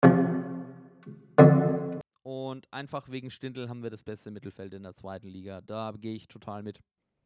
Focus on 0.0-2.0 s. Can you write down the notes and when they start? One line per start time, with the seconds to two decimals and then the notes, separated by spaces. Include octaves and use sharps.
0.03 C3 F3
1.39 F2 D3